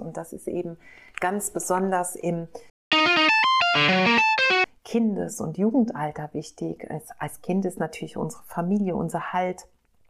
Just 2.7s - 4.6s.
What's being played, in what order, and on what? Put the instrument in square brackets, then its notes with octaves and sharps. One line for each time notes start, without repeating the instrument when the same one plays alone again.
[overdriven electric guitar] D#4
F4
D#4
A5
C6
F5
D3
F#3
A#3
A5
C5
F#4